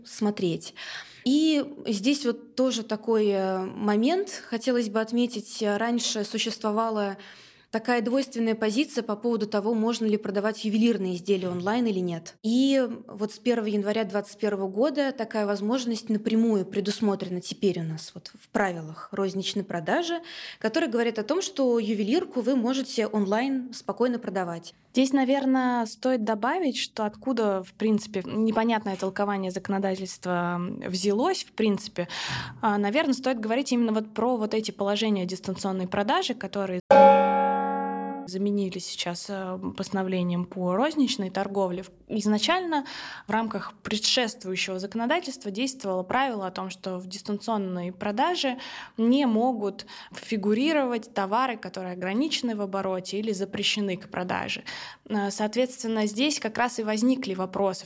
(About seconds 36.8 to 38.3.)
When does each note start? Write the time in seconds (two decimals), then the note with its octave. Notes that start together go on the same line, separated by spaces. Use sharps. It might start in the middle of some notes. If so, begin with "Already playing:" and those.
36.91 G3 A#3 C#4 C#5 G#5